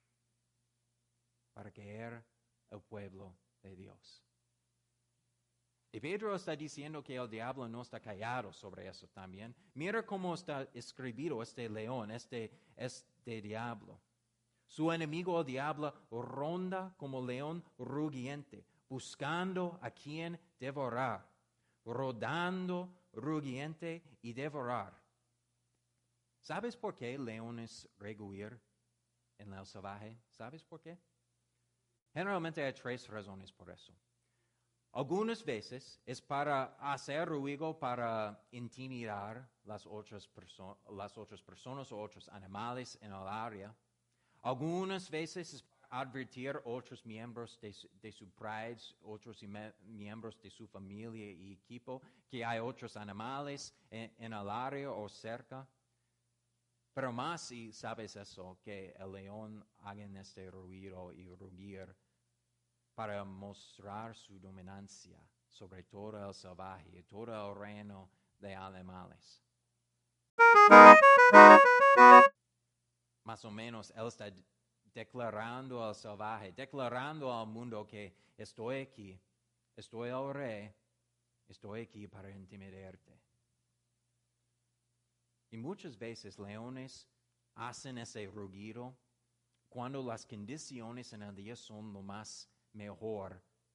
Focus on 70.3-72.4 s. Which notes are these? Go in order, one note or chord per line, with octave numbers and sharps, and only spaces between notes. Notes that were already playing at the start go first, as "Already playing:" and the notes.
A#4
G#4
G#3 B3 D#4 G#4 A#4
D#5
C#5
B4
G#3 D#4 F#4 B4
C#5
B4
C#5
B3 F#4 B4
C#5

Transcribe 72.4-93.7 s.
Más o menos, él está declarando al salvaje, declarando al mundo que estoy aquí, estoy el rey, estoy aquí para intimidarte. Y muchas veces leones hacen ese rugido cuando las condiciones en el día son lo más mejor